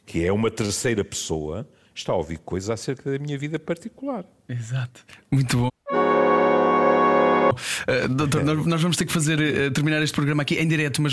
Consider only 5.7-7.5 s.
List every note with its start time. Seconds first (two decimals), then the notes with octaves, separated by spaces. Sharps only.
5.87 G#2 F3 B3 F#4 C#5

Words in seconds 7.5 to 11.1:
Uh, doutor, nós, vamos ter que fazer uh, terminar este programa aqui em direto, mas